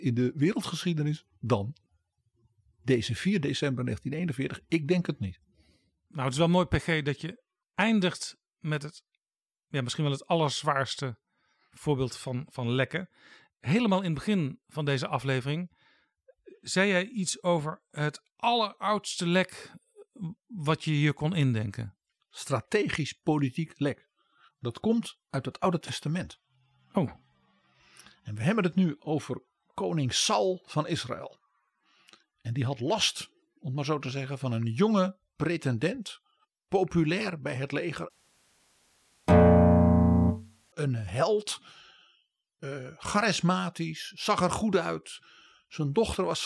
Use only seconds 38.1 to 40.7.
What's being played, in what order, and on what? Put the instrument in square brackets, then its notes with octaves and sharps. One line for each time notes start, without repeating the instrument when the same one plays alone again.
[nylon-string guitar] F2 A#2